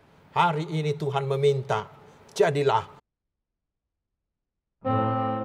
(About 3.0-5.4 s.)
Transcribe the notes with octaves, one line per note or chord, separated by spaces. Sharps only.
A2 C4